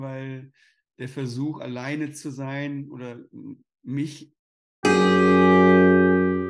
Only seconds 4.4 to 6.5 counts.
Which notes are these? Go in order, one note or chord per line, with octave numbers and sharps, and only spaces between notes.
F#2 G4 G#4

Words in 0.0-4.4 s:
weil der Versuch, alleine zu sein oder mich